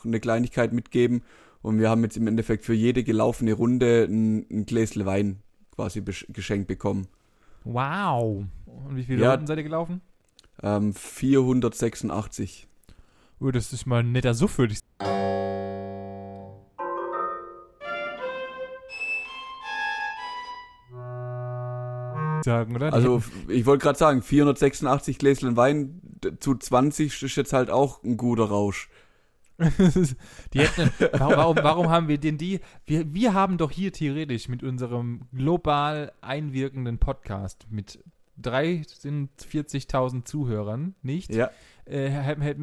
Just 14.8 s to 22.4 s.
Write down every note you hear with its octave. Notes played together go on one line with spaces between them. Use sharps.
G2 C#5
F4 B4 C#5 A5 B5 C6
F4 G4 C5 C#5 A#5 D6
A4 A#4 C#5 E5 D#6 E6
D5 F5
C5
E7
C6
G#5 A5
B5
B2
D#3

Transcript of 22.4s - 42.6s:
sagen, oder? Also ich wollte gerade sagen, 486 Gläschen Wein zu 20 ist jetzt halt auch ein guter Rausch. die hätten, warum, warum, haben wir denn die? Wir, wir haben doch hier theoretisch mit unserem global einwirkenden Podcast mit 43.000 Zuhörern, nicht? Ja, Äh, hätten hätten